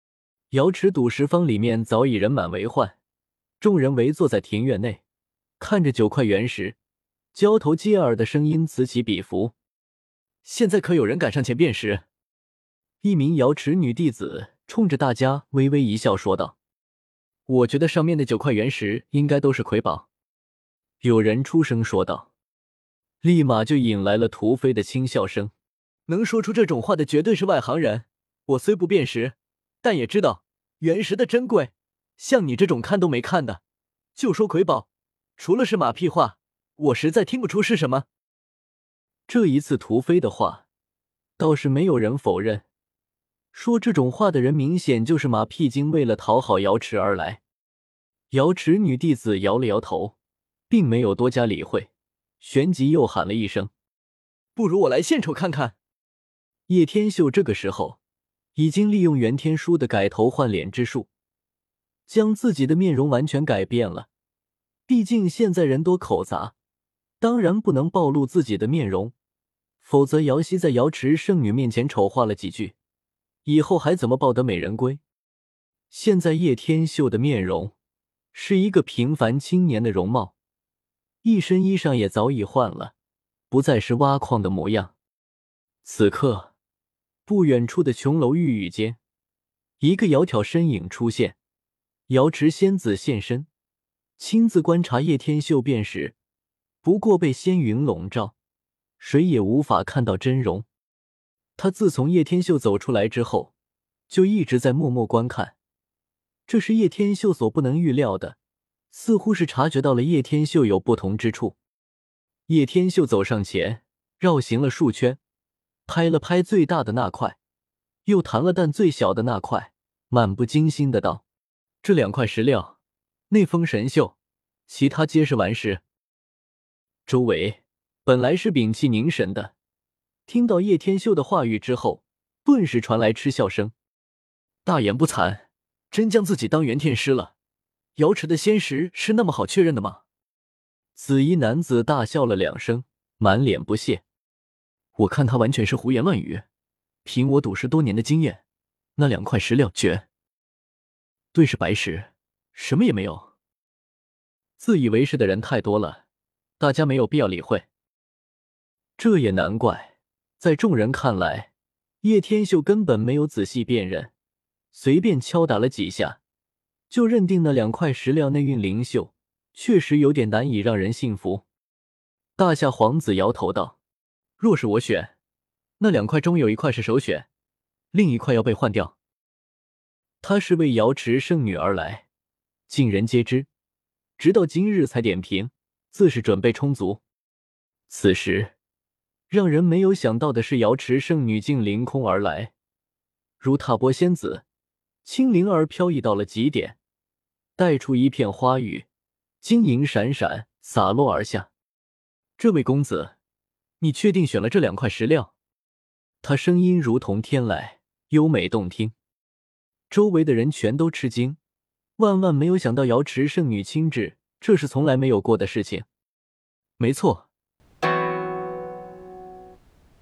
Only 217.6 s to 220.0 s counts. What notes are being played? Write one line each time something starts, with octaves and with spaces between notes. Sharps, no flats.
E3 F#3 B3 C4 F#4